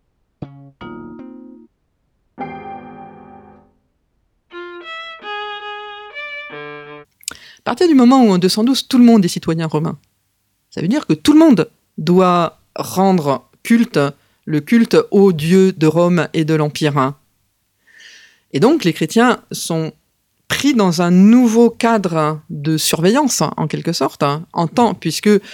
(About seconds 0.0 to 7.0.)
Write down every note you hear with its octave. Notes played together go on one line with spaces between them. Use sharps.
C#3 C#4
D#1 B1 A#3 D#4 F4
C4
G#1 E2 B3 G4 G5 C7
F4
E5
G#4
G#4
D5
D3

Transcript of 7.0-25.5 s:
À partir du moment où en 212 tout le monde est citoyen romain, ça veut dire que tout le monde doit rendre culte, le culte au Dieu de Rome et de l'Empire. Et donc les chrétiens sont pris dans un nouveau cadre de surveillance, hein, en quelque sorte, hein, en temps, puisque